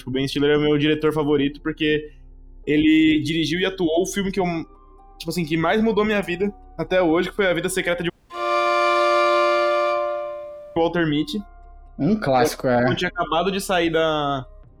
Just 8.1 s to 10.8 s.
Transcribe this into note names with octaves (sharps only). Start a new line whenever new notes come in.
F4 D5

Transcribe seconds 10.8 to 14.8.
Walter Mitty. Um clássico, é. Eu tinha acabado de sair da.